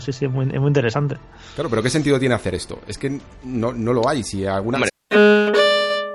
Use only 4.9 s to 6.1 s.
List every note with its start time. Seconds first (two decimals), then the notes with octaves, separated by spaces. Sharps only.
5.11 G#3
5.55 D5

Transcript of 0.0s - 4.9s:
Sí, sí, es muy, es muy interesante. Claro, pero ¿qué sentido tiene hacer esto? Es que no, no lo hay. Si alguna, Hombre.